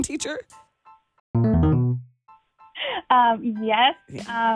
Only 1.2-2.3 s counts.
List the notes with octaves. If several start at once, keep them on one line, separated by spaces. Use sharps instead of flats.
A#2
A3
E2
D#3
B2